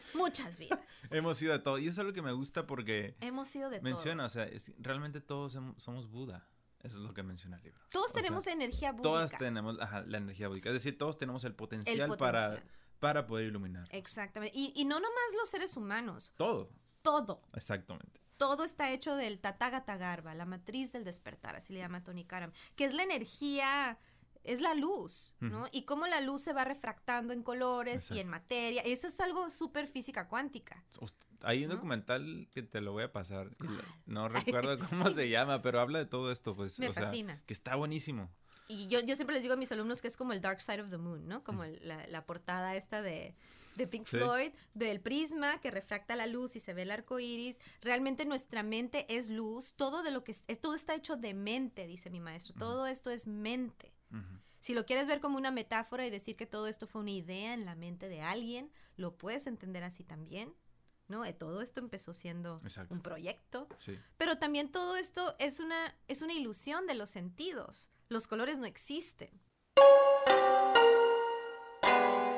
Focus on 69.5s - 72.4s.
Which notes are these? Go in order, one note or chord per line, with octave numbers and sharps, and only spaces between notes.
C#5 G#5
C4 G4
A#4 A#5
G3 G#3 B3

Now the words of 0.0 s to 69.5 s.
Muchas vidas. Hemos sido de todo. Y eso es lo que me gusta porque Hemos sido de menciona, todo. o sea, es- realmente todos somos Buda. Eso es lo que menciona el libro. Todos O sea, tenemos energía búdica. Todas tenemos ajá, la energía búdica. Es decir, todos tenemos el potencial, Para, potencial. para poder iluminar. Exactamente. Y, y no nomás los seres humanos, Todo. todo. Exactamente. Todo está hecho del Tathagata Garbha, la matriz del despertar, así le llama Tony Karam, que es la energía, es la luz, ¿no? Y cómo la luz se va refractando en colores y en materia. Eso es algo súper física cuántica. Hay un ¿No? documental que te lo voy a pasar. No recuerdo cómo se llama, pero habla de todo esto, pues. Me o sea, fascina. que está buenísimo. Y yo, yo siempre les digo a mis alumnos que es como el Dark Side of the Moon, ¿no? Como el- la, la portada esta de, de Pink Sí. Floyd, del prisma que refracta la luz y se ve el arco iris. Realmente nuestra mente es luz. Todo de lo que es- todo está hecho de mente, dice mi maestro. Todo esto es mente. Si lo quieres ver como una metáfora y decir que todo esto fue una idea en la mente de alguien, lo puedes entender así también. ¿no? Eh, todo esto empezó siendo un proyecto, pero también todo esto es una, es una ilusión de los sentidos. Los colores no existen